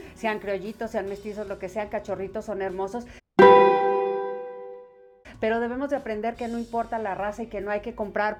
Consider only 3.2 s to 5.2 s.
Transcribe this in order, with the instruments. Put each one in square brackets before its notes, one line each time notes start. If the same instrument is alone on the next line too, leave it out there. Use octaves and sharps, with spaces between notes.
[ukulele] G4 B4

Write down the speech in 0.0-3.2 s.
sean criollitos, sean mestizos, lo que sean, cachorritos son hermosos,